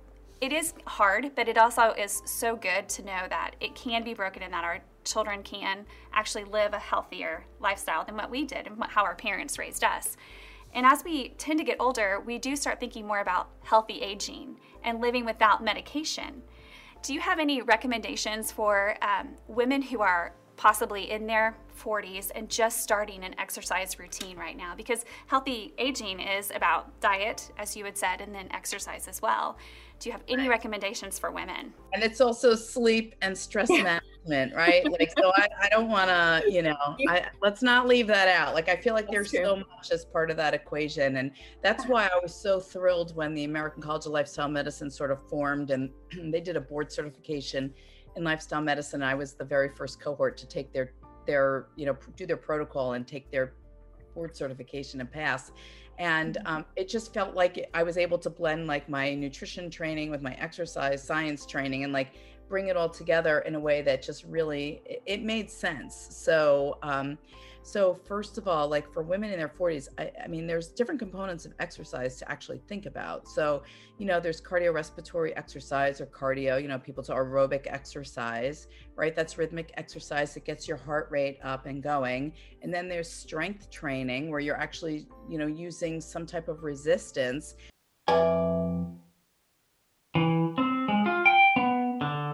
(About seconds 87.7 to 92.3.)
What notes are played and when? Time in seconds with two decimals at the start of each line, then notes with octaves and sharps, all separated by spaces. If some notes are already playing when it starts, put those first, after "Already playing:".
88.08 F2 B4 D5 E5 G#5
90.15 E3
90.58 C4
90.88 G#3
91.06 F4
91.26 G5
91.56 B3
92.01 D3